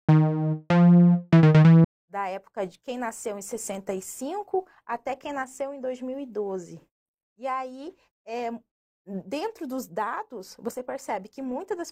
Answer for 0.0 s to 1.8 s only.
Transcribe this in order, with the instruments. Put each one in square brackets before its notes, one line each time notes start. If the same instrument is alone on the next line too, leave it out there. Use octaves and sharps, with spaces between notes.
[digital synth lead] D#3
F3
E3
D#3
D#3
E3